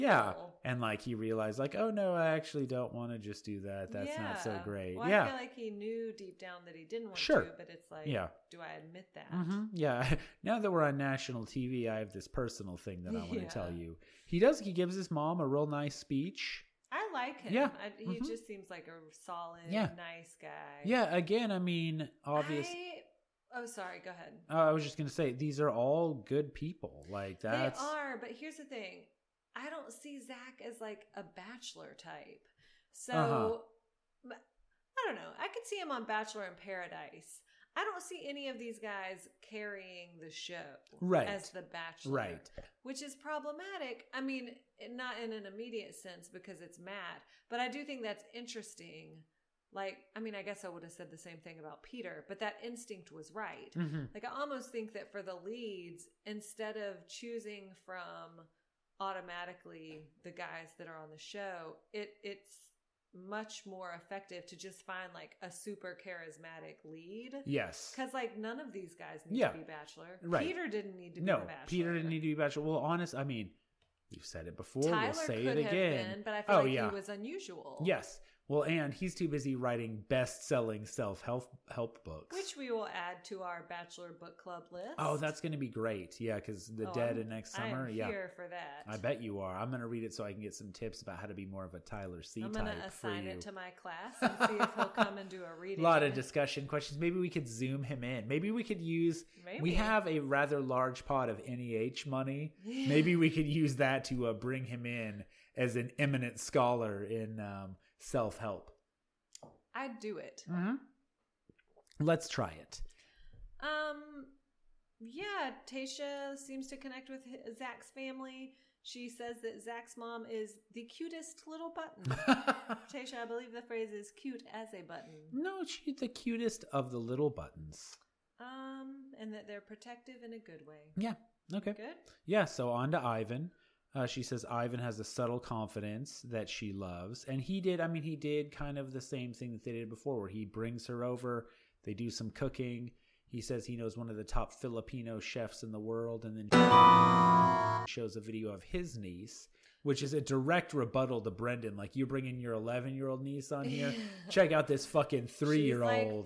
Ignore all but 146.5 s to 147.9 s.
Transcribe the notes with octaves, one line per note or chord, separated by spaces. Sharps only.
F2 F3 B3 A4 D5 F#5
A2 A#3 E4 F#4 B5 D6 D#6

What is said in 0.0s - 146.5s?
Yeah. And like he realized like, oh no, I actually don't want to just do that. That's not so great. Well, yeah. I feel like he knew deep down that he didn't want Sure. to, but it's like, Yeah. do I admit that? Mm-hmm. Yeah. Now that we're on national TV, I have this personal thing that I want to Yeah. tell you. He does. He gives his mom a real nice speech. I like him. Yeah. I, he Mhm. just seems like a solid, Yeah. nice guy. Yeah. Again, I mean, obvious. I, oh, sorry. Go ahead. Uh, I was just gonna say these are all good people. Like that's They are, but here's the thing: I don't see Zac as like a bachelor type. So Uh-huh. I don't know. I could see him on Bachelor in Paradise. I don't see any of these guys carrying the show Right. as the bachelor, right. Which is problematic. I mean, not in an immediate sense because it's Matt, but I do think that's interesting. Like, I mean, I guess I would have said the same thing about Peter, but that instinct was right. Mhm. Like I almost think that for the leads, instead of choosing from automatically the guys that are on the show, it it's much more effective to just find like a super charismatic lead. Yes. Because like none of these guys need Yeah. to be bachelor. Right. Peter didn't need to be No, bachelor. Peter didn't need to be bachelor. Well, honest, I mean, we've said it before. Tyler we'll say could it have again. been, but I feel oh like yeah. he was unusual. Yes. Well, and he's too busy writing best-selling self-help help books. Which we will add to our Bachelor Book Club list. oh, that's going to be great. Yeah, because the Oh, dead I'm- in next I am. Yeah, here for that. I bet you are. I'm going to read it so I can get some tips about how to be more of a Tyler C I'm type gonna assign it to my class and see if he'll come and do a reading. a lot of discussion questions. Maybe we could zoom him in. Maybe we could use. Maybe. We have a rather large pot of NEH money. Maybe we could use that to uh, bring him in as an eminent scholar in um, self help. I'd do it. Mm. Let's try it. Um, yeah, Tayshia seems to connect with Zac's family. She says that Zac's mom is the cutest little button. Tayshia, I believe the phrase is "cute as a button." No, she's the cutest of the little buttons. Um, and that they're protective in a good way. Yeah. Okay. Good. Yeah, so on to Ivan. Uh, she says Ivan has a subtle confidence that she loves. And he did, I mean, he did kind of the same thing that they did before, where he brings her over, they do some cooking. He says he knows one of the top Filipino chefs in the world, and then